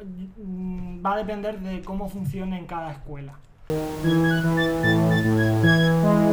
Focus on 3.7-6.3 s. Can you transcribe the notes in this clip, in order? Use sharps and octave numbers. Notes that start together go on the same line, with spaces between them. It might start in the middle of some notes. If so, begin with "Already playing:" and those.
Already playing: D#3
E3 G#6
G#6
F#6
E3
A6
A2 A6
A6
A2
G#6
E3 G#6
G#3